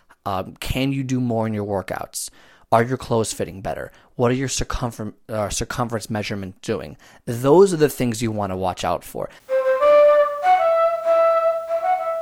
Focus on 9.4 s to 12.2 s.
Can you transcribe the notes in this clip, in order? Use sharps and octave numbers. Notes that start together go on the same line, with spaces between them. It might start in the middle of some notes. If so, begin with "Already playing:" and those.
C5
C5
D5
F#5
E5
E5
E5
F#5
E5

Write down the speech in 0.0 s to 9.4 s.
um, can you do more in your workouts? Are your clothes fitting better? What are your circumference, uh, circumference measurements doing? Those are the things you want to watch out for.